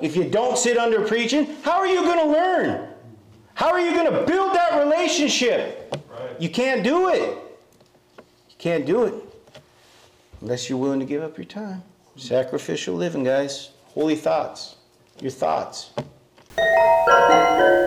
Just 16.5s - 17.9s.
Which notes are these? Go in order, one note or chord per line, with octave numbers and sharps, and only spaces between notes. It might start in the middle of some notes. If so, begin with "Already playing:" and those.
E5
F#5 A#5
B4 C#5 D5 F5 A#5 C6
D#4 F5 F#5 C6
D#4 F4 C#5 D#5